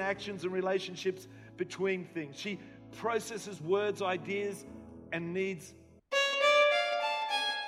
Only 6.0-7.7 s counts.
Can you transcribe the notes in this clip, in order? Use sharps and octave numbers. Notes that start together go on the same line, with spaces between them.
C#5
D5
F5
A5
G#5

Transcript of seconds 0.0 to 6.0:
actions and relationships between things. She processes words, ideas, and needs